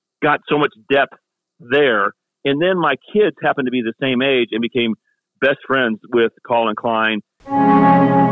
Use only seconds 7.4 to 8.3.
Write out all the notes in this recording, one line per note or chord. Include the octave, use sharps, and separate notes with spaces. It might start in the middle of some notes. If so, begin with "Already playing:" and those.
C3 F3 G#3 C#4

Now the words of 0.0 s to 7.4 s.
got so much depth there. And then my kids happened to be the same age and became best friends with Collin Klein,